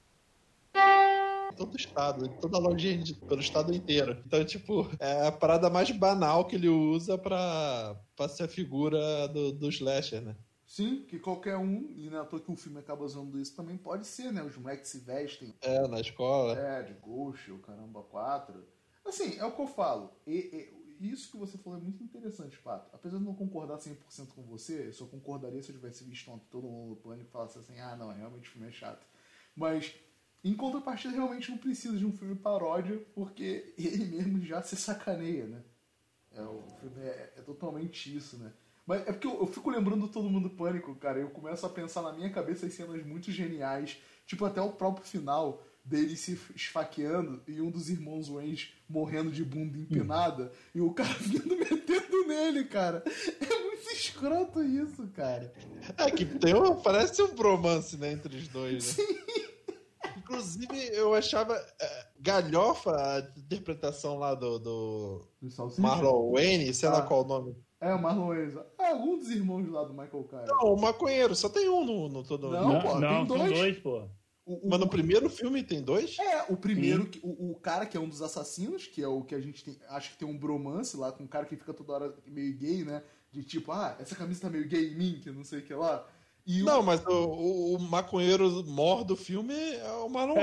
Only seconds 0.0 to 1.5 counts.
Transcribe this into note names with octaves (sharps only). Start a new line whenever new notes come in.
G4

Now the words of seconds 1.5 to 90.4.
todo o estado, em toda a lojinha, de- pelo estado inteiro. Então, tipo, é a parada mais banal que ele usa pra, pra ser a figura do, do slasher, né? Sim, que qualquer um, e não é à toa que o filme acaba usando isso também, pode ser, né? Os moleques se vestem É, na escola. É, de Ghost, o Caramba 4. Assim, é o que eu falo. E, e- isso que você falou é muito interessante, Pato. Apesar de não concordar 100% com você, eu só concordaria se eu tivesse visto ontem todo mundo no pânico e falasse assim, ah, não, realmente o filme é chato. Mas, em contrapartida, realmente não precisa de um filme paródia, porque ele mesmo já se sacaneia, né? É, o filme é, é totalmente isso, né? Mas é porque eu, eu fico lembrando todo mundo do pânico, cara. Eu começo a pensar na minha cabeça as cenas muito geniais. Tipo, até o próprio final dele se esfaqueando e um dos irmãos Wayne morrendo de bunda empinada e o cara vindo metendo nele, cara. É muito escroto isso, cara. É que tem uma, parece um bromance né, entre os dois. Né? Inclusive, eu achava é, galhofa a interpretação lá do, do? Marlon Wayne, sei Ah. lá qual o nome. É, o Marlon Wayans. É, algum dos irmãos lá do Michael Caine. Não, o maconheiro, só tem um no, no todo Não, Não, pô, não, tem são dois. dois, pô. O- o- Mas no primeiro filme tem dois? É, o primeiro, que- o, o cara que é um dos assassinos, que é o que a gente tem, acho que tem um bromance lá com um cara que fica toda hora meio gay, né? De tipo, ah, essa camisa tá meio gay em mim, que não sei o que lá. E o- Não, mas o, o, o maconheiro mor do filme é o Marlon É,